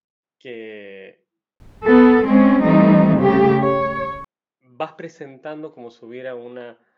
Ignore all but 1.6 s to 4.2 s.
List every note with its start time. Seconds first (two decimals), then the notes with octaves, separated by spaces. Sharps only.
1.83 B3 A4
2.24 G#3 C4 C#4
2.61 E3 G3 A3 C4 D#4
3.18 C#3 A3 G4
3.62 C#5